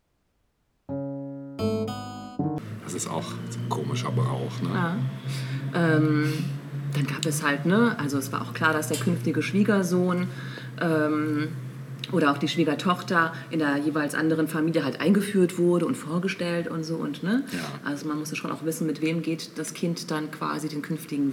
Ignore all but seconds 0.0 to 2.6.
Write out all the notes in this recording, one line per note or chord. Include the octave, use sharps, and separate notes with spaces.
C#3
G#1 A3
B3
D3 D#3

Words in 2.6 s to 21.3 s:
Das ist auch so ein komischer Brauch. Ne? Ja. Ähm, dann gab es halt, ne, also es war auch klar, dass der künftige Schwiegersohn ähm, oder auch die Schwiegertochter in der jeweils anderen Familie halt eingeführt wurde und vorgestellt und so und ne. Ja. Also man musste schon auch wissen, mit wem geht das Kind dann quasi den künftigen